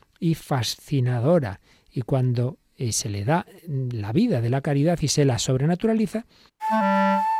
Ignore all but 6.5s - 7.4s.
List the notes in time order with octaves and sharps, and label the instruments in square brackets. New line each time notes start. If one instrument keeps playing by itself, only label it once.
[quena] A5
[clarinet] A3
G3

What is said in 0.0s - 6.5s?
y fascinadora. Y cuando eh, se le da la vida de la caridad y se la sobrenaturaliza,